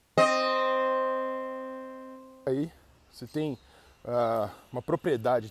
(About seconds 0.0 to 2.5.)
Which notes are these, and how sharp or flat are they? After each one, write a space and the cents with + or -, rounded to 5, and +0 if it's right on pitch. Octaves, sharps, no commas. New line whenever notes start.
C4 +0 D#5 +0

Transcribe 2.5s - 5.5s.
aí. Você tem uh, uma propriedade